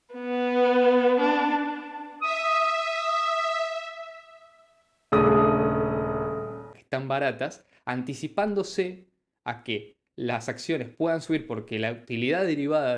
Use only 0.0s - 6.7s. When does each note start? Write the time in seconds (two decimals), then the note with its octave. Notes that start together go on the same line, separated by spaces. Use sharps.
0.13 B3
1.20 D4
2.22 E5 D#6
5.12 D#1 C#3 A3 D4 D#6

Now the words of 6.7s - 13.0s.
que están baratas, anticipándose a que las acciones puedan subir porque la utilidad derivada